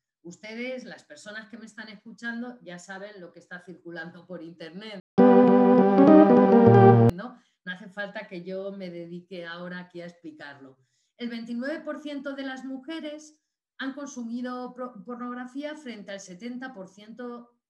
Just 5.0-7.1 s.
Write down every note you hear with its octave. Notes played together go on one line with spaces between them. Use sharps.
G3 B3
G3
G3
C#4
G3 D#4
B3
G3
A#3
A#2
G4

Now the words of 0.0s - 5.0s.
Ustedes, las personas que me están escuchando, ya saben lo que está circulando por Internet,